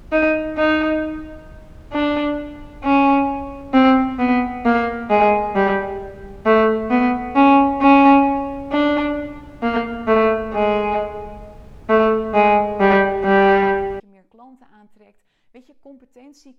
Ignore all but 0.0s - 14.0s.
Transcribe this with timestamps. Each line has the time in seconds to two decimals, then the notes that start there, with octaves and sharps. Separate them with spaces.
0.12 D#4
0.57 D#4
1.92 D4
2.84 C#4
3.74 C4
4.19 B3
4.65 A#3
5.10 G#3
5.55 G3
6.46 A3
6.91 B3
7.36 C#4
7.81 C#4
8.73 D4
9.63 A#3
10.08 A3
10.54 G#3
11.89 A3
12.34 G#3
12.80 G3
13.25 G3